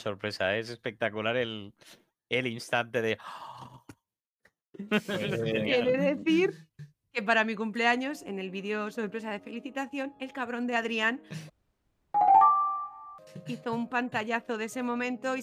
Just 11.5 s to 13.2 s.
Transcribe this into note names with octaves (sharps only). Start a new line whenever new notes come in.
G#5
F#5
G5
A5
D6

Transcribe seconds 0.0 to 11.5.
sorpresa. Es espectacular el, el instante de. He de decir que para mi cumpleaños, en el vídeo sorpresa de felicitación, el cabrón de Adrián